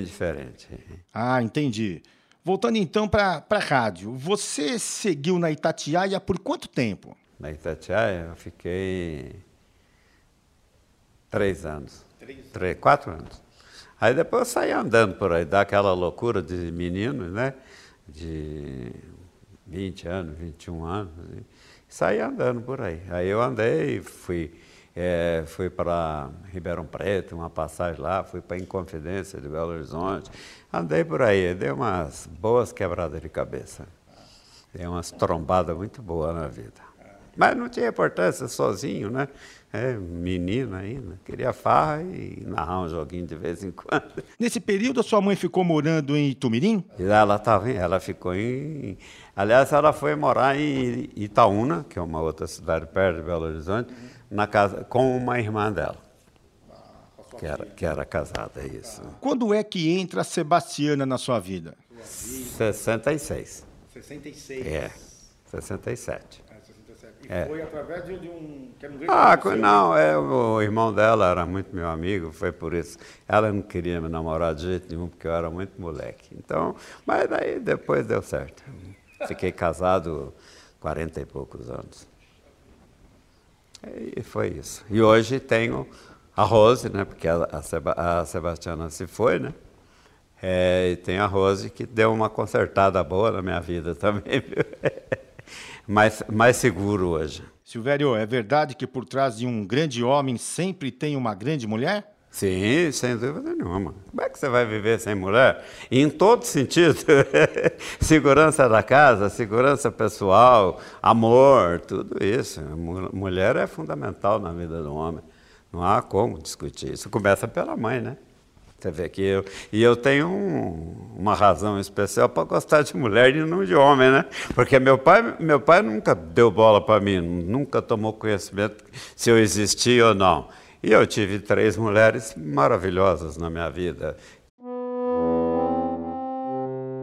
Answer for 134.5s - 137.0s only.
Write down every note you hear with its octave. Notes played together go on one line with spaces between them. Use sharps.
B3
E2
C4
C4
C3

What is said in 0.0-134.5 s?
diferente. Ah, entendi. Voltando então para a rádio, você seguiu na Itatiaia por quanto tempo? Na Itatiaia eu fiquei três anos. Três? três quatro anos. Aí depois eu saí andando por aí, dá aquela loucura de menino, né? De 20 anos, 21 anos. E saí andando por aí. Aí eu andei, fui, é, fui para Ribeirão Preto, uma passagem lá, fui para Inconfidência de Belo Horizonte. Andei por aí, dei umas boas quebradas de cabeça. Dei umas trombadas muito boas na vida. Mas não tinha importância, sozinho, né? É, menino ainda, queria farra e narrar um joguinho de vez em quando. Nesse período, a sua mãe ficou morando em Itumirim? Ela tava, ela ficou em. Aliás, ela foi morar em Itaúna, que é uma outra cidade perto de Belo Horizonte, na casa, com uma irmã dela. Que era, que era casada, é isso. Quando é que entra a Sebastiana na sua vida? 66. 66? É, 67. E é. foi através de um. Que era um ah, não, é, o irmão dela era muito meu amigo, foi por isso. Ela não queria me namorar de jeito nenhum, porque eu era muito moleque. Então, mas daí depois deu certo. Fiquei casado 40 e poucos anos. E foi isso. E hoje tenho a Rose, né, porque a, a, a Sebastiana se foi, né? É, e tem a Rose que deu uma consertada boa na minha vida também. Viu? Mais, mais seguro hoje. Silvério, é verdade que por trás de um grande homem sempre tem uma grande mulher? Sim, sem dúvida nenhuma. Como é que você vai viver sem mulher? Em todo sentido. segurança da casa, segurança pessoal, amor, tudo isso. Mulher é fundamental na vida do homem. Não há como discutir. Isso começa pela mãe, né? Você vê que eu. E eu tenho um, uma razão especial para gostar de mulher e não de homem, né? Porque meu pai, meu pai nunca deu bola para mim, nunca tomou conhecimento se eu existia ou não. E eu tive três mulheres maravilhosas na minha vida.